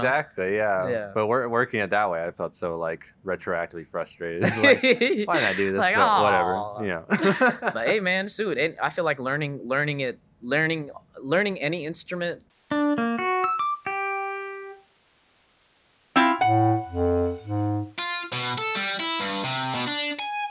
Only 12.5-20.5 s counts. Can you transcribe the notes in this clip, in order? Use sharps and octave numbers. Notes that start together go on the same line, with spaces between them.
D4
A#3
F#4
E6
D6
G4
C4 E4 F4
A2 F#5
F2
G#2
F4
B2
A4
G3
E4
G2
C3
B2
D4
G#5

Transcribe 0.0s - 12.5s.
exactly. Yeah. Yeah. But we're, working it that way, I felt so like retroactively frustrated. Like, why did I do this? Like, but whatever. You know. but hey man shoot and i feel like learning learning it learning learning any instrument